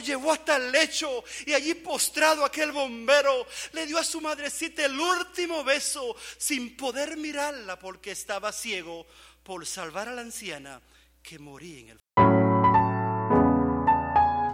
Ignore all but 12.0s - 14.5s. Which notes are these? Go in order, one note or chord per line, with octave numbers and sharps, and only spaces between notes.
A2 F#3 C#4 B5
B5
A5
E2 C#3 G#3 B3
A5
G#5